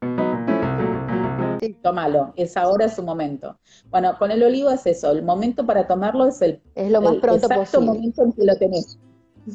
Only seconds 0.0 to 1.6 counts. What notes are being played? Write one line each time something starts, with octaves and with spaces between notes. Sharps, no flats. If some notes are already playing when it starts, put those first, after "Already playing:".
B2
F#3 B3 D#4
A#2
F3 A3 C#4 E4
C2
A#2 F#3 A3
C2
A#2 F#3
C2
C3 F3 G#3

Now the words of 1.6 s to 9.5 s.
tómalo, es ahora su momento. Bueno, con el olivo es eso, el momento para tomarlo es el, es lo más pronto exacto momento en que lo tenés.